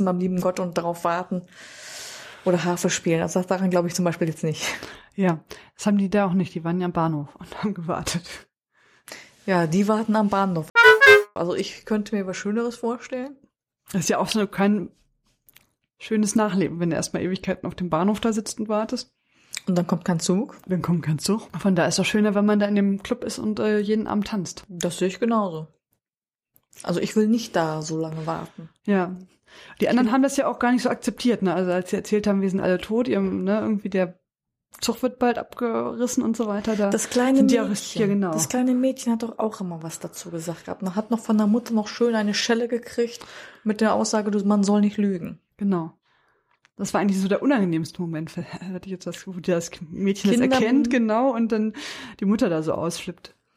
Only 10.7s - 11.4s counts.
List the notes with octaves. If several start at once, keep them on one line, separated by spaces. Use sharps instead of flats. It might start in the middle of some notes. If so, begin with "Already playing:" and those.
A#4
A4 B4
C#5
G#4 C5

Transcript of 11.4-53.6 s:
Also ich könnte mir was Schöneres vorstellen. Das ist ja auch so kein schönes Nachleben, wenn du erstmal Ewigkeiten auf dem Bahnhof da sitzt und wartest. Und dann kommt kein Zug. Dann kommt kein Zug. Von da ist doch schöner, wenn man da in dem Club ist und äh, jeden Abend tanzt. Das sehe ich genauso. Also ich will nicht da so lange warten. Ja. Die anderen haben das ja auch gar nicht so akzeptiert, ne? Also als sie erzählt haben, wir sind alle tot, ihr, ne, irgendwie der Zug wird bald abgerissen und so weiter. Da Das kleine Mädchen, hier, genau. das kleine Mädchen hat doch auch immer was dazu gesagt gehabt. Man hat noch von der Mutter noch schön eine Schelle gekriegt mit der Aussage, man soll nicht lügen. Genau. Das war eigentlich so der unangenehmste Moment, hatte ich jetzt das, wo das Mädchen das Kindermund. erkennt, genau, und dann die Mutter da so ausflippt.